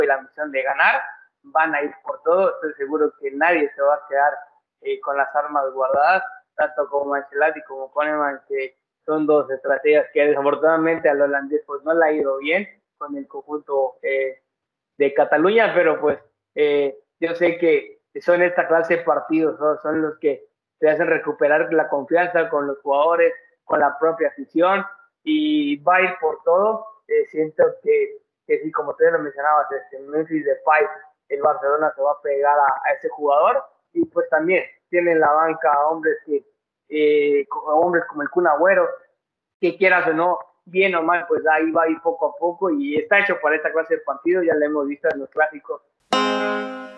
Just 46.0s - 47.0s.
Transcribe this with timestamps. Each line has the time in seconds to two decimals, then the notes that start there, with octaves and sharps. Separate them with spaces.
46.13 G#3 C4
46.39 G#3